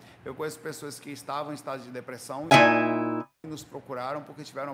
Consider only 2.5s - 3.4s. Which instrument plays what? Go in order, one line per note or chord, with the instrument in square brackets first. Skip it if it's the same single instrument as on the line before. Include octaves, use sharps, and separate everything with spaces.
[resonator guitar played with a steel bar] A#2 A#3 D#4 E4 E5 G#5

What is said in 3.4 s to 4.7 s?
e nos procuraram porque tiveram uma